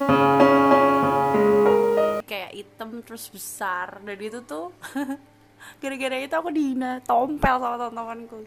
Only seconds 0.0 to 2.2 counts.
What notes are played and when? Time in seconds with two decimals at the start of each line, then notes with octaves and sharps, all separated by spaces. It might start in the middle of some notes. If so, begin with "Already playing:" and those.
Already playing: C#4
0.09 C#3
0.40 C#4
0.71 C#4
1.03 C#3
1.34 G#3
1.66 A#4
1.97 D#5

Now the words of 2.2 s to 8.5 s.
kayak hitam terus besar. Dan itu tuh gara-gara itu aku dihina tompel sama teman-temanku.